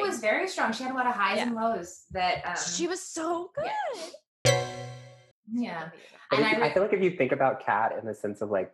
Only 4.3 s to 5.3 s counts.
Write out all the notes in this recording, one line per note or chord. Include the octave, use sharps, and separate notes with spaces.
B2 C5 C#5 B6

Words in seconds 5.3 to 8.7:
yeah. And I I, feel like if you think about Kat in the sense of like